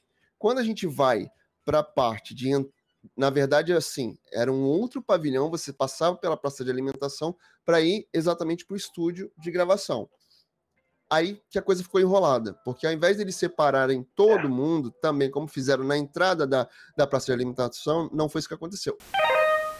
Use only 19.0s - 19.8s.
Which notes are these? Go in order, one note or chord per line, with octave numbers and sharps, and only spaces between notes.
G5
D#5
A#5
C5
D#5